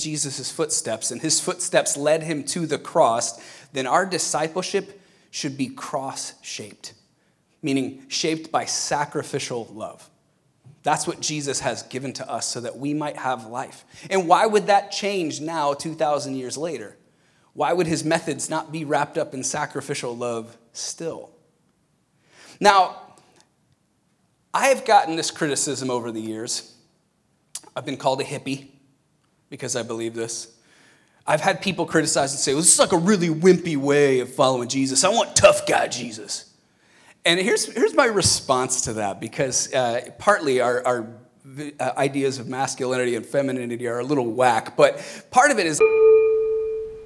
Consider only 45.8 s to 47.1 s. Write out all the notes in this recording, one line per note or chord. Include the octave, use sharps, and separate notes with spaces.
A4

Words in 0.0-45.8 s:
Jesus' footsteps and his footsteps led him to the cross, then our discipleship should be cross shaped, meaning shaped by sacrificial love. That's what Jesus has given to us so that we might have life. And why would that change now, 2,000 years later? Why would his methods not be wrapped up in sacrificial love still? Now, I have gotten this criticism over the years. I've been called a hippie because I believe this. I've had people criticize and say, well, this is like a really wimpy way of following Jesus. I want tough guy Jesus. And here's, here's my response to that because uh, partly our, our uh, ideas of masculinity and femininity are a little whack, but part of it is